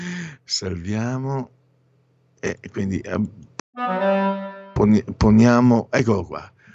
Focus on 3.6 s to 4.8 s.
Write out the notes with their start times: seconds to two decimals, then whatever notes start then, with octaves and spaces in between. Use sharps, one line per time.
3.77 B3
3.88 F#3
3.98 G3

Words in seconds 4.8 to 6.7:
poniamo, eccolo qua